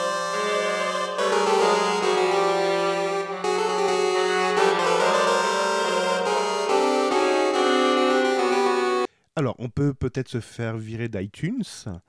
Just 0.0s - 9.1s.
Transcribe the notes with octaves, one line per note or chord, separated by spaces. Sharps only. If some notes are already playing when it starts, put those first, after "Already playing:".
Already playing: F3 G3 C5 D5
F#3 G#3
G3 A3 B4 C#5
G#4 A#4
G4 A4
F#3 G#3 G#4 A#4
F3 G3 F#4 G#4
F#4
G4
F#3
F#4 G#4
A4
G#4
G4
F#4 G#4
F#3
F3 G3 G4 A4
C5
A4 B4
F#3 G#3 A#4 C5
C5 D5
A#4 C5
G3 A3
F#3 G#3
G3 A3 G#4 A#4
C4 D4 G4 A4
C#4 D#4 F#4 G#4
C4 D4 F#4 G#4
F#4
G4
G4
B3 C#4 F#4
G4
F#4